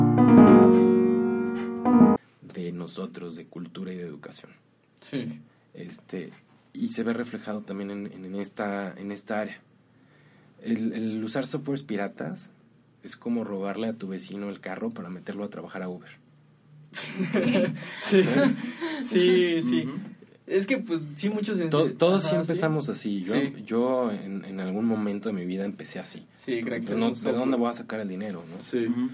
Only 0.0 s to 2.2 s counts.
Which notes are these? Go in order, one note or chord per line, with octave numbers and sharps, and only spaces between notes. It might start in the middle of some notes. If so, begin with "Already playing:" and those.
Already playing: A#2 D3
B3
A#3
G#3
F#3 A#3
B3
A#3
G#3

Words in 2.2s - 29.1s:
de nosotros, de cultura y de educación. Sí. Este, y se ve reflejado también en, en, en esta, en esta área. El, el usar softwares piratas es como robarle a tu vecino el carro para meterlo a trabajar a Uber. Sí, sí, sí. Es que, pues, sí, muchos... en- To- todos sí empezamos así. Yo, Sí. yo en, en algún momento de mi vida empecé así. Sí, creo que no, ¿De dónde voy a sacar el dinero? ¿no? Sí.